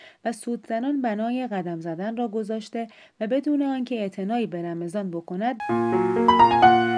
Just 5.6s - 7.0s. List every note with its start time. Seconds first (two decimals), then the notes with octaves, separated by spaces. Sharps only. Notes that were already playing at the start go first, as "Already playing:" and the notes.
Already playing: G#5
5.69 A#2
5.92 F#3
6.16 A#3
6.28 B5
6.39 A#2 A#5
6.51 G#5
6.62 A#2 F#5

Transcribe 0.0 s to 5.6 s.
و سودزنان بنای قدم زدن را گذاشته و بدون آنکه اعتنایی به رمضان بکند